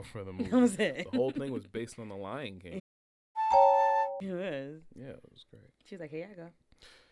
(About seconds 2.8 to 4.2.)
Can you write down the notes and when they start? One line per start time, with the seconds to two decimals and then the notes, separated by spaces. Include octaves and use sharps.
3.36 A5
3.51 C#5 G5 A#5